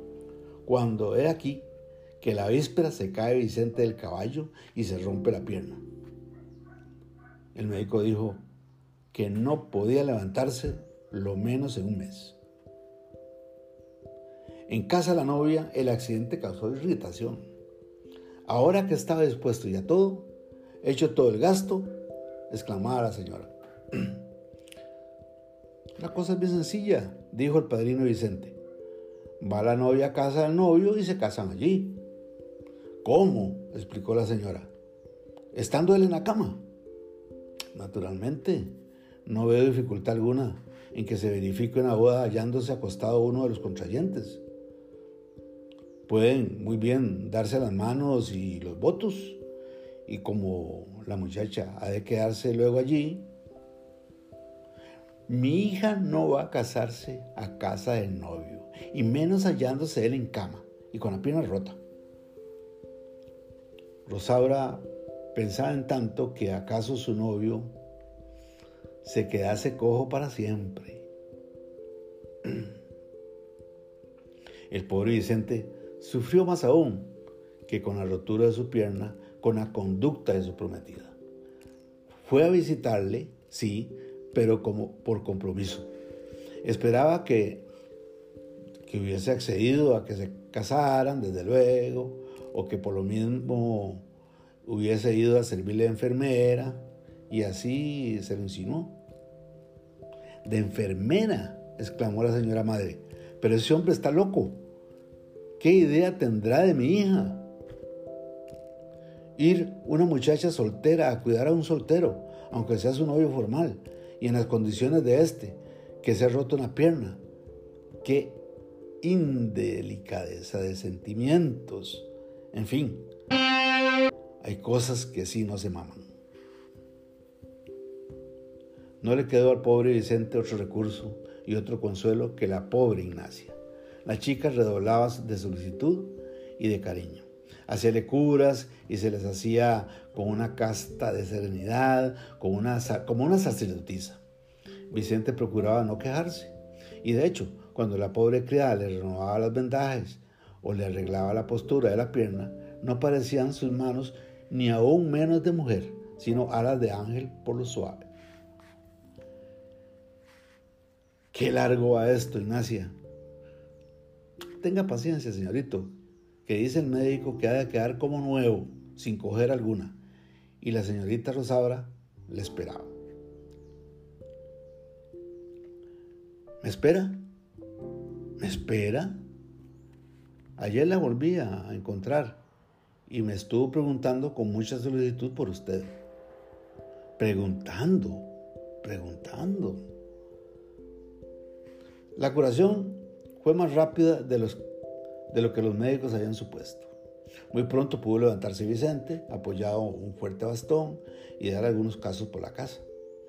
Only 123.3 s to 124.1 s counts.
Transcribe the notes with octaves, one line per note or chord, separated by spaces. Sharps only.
C4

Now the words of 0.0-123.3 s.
Cuando he aquí que la víspera se cae Vicente del caballo y se rompe la pierna. El médico dijo que no podía levantarse lo menos en un mes. En casa de la novia el accidente causó irritación. Ahora que estaba dispuesto ya todo, hecho todo el gasto, exclamaba la señora. La cosa es bien sencilla, dijo el padrino Vicente. Va la novia a casa del novio y se casan allí. ¿Cómo? explicó la señora. Estando él en la cama. Naturalmente, no veo dificultad alguna en que se verifique una boda hallándose acostado uno de los contrayentes. Pueden muy bien darse las manos y los votos, y como la muchacha ha de quedarse luego allí, mi hija no va a casarse a casa del novio, y menos hallándose él en cama y con la pierna rota. Rosaura pensaba en tanto que acaso su novio se quedase cojo para siempre. El pobre Vicente sufrió más aún que con la rotura de su pierna, con la conducta de su prometida. Fue a visitarle, sí, pero como por compromiso. Esperaba que, que hubiese accedido a que se casaran, desde luego, o que por lo mismo hubiese ido a servirle de enfermera y así se lo insinuó. De enfermera, exclamó la señora madre, pero ese hombre está loco. ¿Qué idea tendrá de mi hija? Ir una muchacha soltera a cuidar a un soltero, aunque sea su novio formal, y en las condiciones de este, que se ha roto una pierna. Qué indelicadeza de sentimientos en fin,